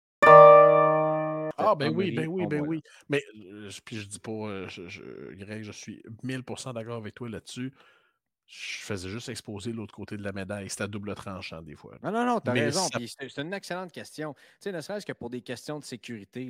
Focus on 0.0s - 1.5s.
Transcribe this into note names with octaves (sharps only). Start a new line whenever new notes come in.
D#3 D5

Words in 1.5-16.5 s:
Ah, ben oui, ben oui, ben oui. Mais euh, puis je dis pas, euh, je, Greg, je suis 1000% d'accord avec toi là-dessus. Je faisais juste exposer l'autre côté de la médaille. C'est à double tranchant des fois. Non, non, non, tu as raison. C'est une excellente question. Tu sais, ne serait-ce que pour des questions de sécurité.